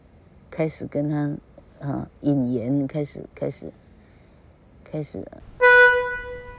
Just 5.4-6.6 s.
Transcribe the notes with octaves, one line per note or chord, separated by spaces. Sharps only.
B4